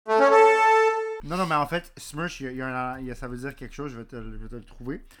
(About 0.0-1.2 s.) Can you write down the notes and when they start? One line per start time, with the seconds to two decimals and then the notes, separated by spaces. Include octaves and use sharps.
0.08 A3
0.20 C#4
0.31 A4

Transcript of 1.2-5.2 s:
Non, non, mais en fait, Smirch, il y a- il y a un- il y a- ça veut dire quelque chose, je vais te, le- je vais te le trouver.